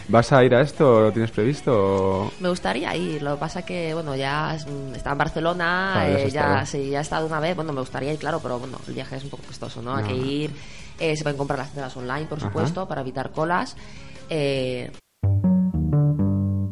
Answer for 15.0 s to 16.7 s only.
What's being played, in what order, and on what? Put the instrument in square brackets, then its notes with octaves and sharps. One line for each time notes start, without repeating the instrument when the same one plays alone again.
[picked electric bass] G2
F#3
D#2
D3
G2